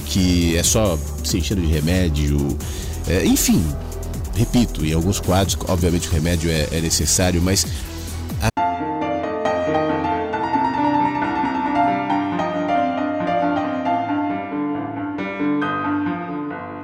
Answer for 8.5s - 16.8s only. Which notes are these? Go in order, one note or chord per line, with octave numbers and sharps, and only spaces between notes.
F2 F5 A5
D#3
F2 D5 F5
A3 D#5
F2 D#5 G5
D#3
D#5 G5
F2
F5 A5
A3
C2 A5
A#5
C3 A5
A#5
D4 A5
A#5
A5
G3 A#5
A5
C2 A#5
A5
C3 A#5
A5
D4 A#5
F5 A5
G3
G2 G5 A#5
F3
D#5 G5
G2
D5 F5
C4
G2 D#5
F3
D5 F5
G2
D#5 G5
C4
A1 F5 A5
G2
G3
D3
A1
G2
G3
D3
G1 D#6 G6
G2
F3
D3
G1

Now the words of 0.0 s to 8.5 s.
que é só se enchendo de remédio. É, enfim, repito, em alguns quadros, obviamente o remédio é, é necessário, mas a